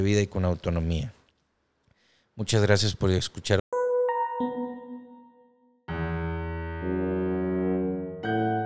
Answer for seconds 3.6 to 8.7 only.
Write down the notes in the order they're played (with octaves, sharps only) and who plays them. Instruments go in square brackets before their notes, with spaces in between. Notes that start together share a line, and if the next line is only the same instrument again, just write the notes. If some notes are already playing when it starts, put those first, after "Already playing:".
[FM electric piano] B4
A#5
B3
[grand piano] E2
[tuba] F#2
[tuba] A2 [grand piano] F#5 G6